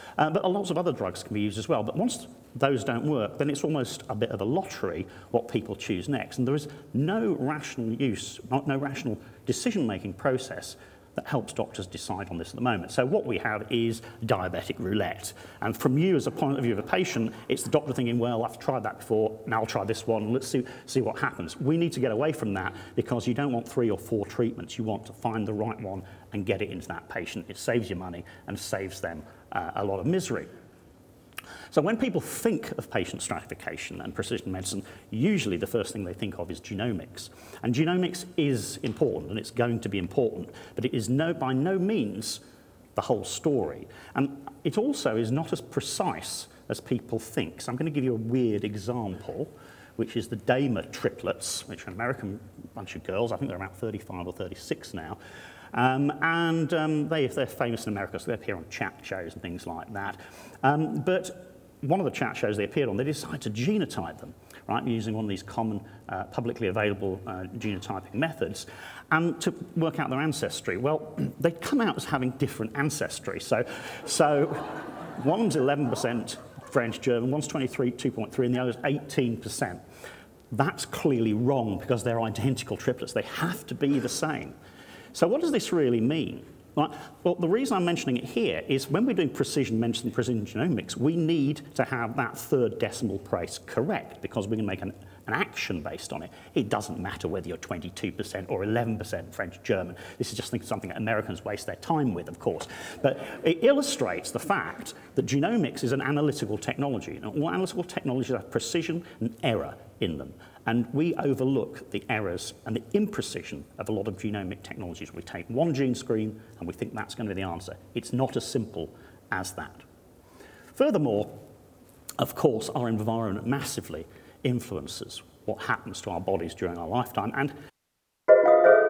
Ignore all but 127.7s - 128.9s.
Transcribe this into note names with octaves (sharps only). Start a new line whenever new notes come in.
F#4 G#4 B4 C5 D#5
F4 F5 D#6
G#4 A4 C5 C#5 E5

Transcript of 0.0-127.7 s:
uh, but lots of other drugs can be used as well. But once those don't work, then it's almost a bit of a lottery what people choose next. And there is no rational use, not no rational decision-making process that helps doctors decide on this at the moment. So what we have is diabetic roulette. And from you as a point of view of a patient, it's the doctor thinking, well, I've tried that before, now I'll try this one, let's see, see what happens. We need to get away from that because you don't want three or four treatments. You want to find the right one and get it into that patient. It saves you money and saves them uh, a lot of misery. So when people think of patient stratification and precision medicine, usually the first thing they think of is genomics. And genomics is important, and it's going to be important, but it is no, by no means the whole story. And it also is not as precise as people think. So I'm going to give you a weird example, which is the Dama triplets, which are an American bunch of girls. I think they're about 35 or 36 now. Um, and um, they, they're famous in America, so they appear on chat shows and things like that. Um, but one of the chat shows they appeared on, they decided to genotype them, right, using one of these common uh, publicly available uh, genotyping methods, and to work out their ancestry. Well, they'd come out as having different ancestry. So, so one's 11% French German, one's 23, 2.3, and the other's 18%. That's clearly wrong because they're identical triplets. They have to be the same. So what does this really mean? Well, the reason I'm mentioning it here is when we're doing precision medicine, precision genomics, we need to have that third decimal place correct because we can make an, an action based on it. It doesn't matter whether you're 22% or 11% French German. This is just something that Americans waste their time with, of course. But it illustrates the fact that genomics is an analytical technology. And all analytical technologies have precision and error in them. And we overlook the errors and the imprecision of a lot of genomic technologies. We take one gene screen and we think that's going to be the answer. It's not as simple as that. Furthermore, of course, our environment massively influences what happens to our bodies during our lifetime and